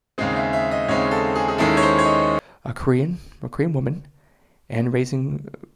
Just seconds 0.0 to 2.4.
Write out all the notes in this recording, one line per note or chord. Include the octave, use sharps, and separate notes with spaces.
D#2 C#3 G#3 C4 G#4
E5
E5
D#5
D#2 C#3 G#3 C4 C#5
A4
G#4
G#4
D#2 D#3 G#3 C#4 E4 A4
C#5
C5
C#5
D#5